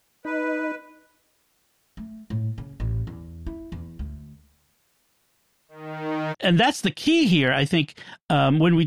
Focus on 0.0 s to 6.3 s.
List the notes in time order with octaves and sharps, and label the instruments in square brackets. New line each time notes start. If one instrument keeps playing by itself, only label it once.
[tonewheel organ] D#4 [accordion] B4
[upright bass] A3
A2
C#3
A1
E2
E4
E2
D2
[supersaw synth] D#3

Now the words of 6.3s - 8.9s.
And that's the key here, I think, um, when we